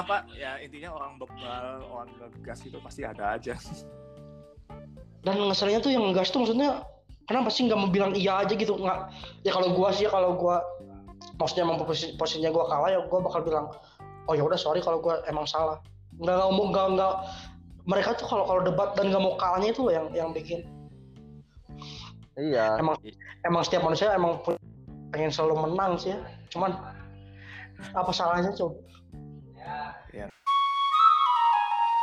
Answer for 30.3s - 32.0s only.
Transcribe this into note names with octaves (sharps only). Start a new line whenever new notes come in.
C#6
D#6
E6
D#6
C#6
B5
A#5
G#5
A#5